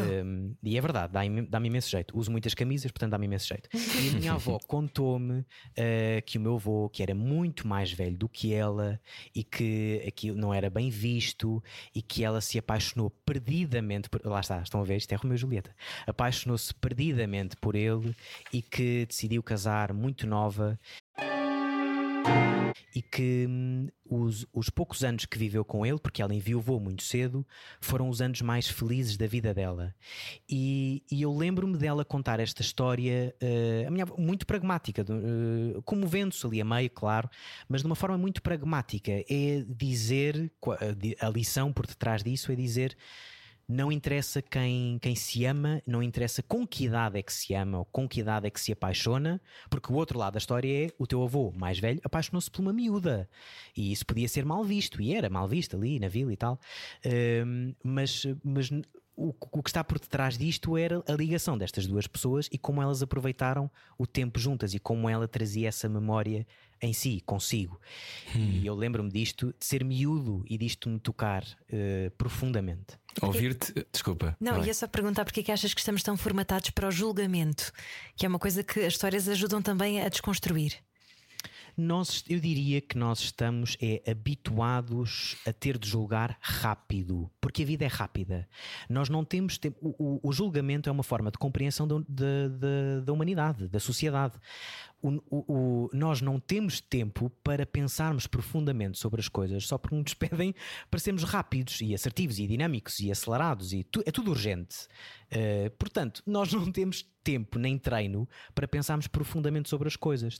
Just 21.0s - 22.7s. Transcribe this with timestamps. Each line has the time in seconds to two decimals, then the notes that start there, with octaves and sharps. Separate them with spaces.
21.18 C#4 G4 D5 G#5
22.25 G2 B2 D3 D#3 F4 G#4 A#5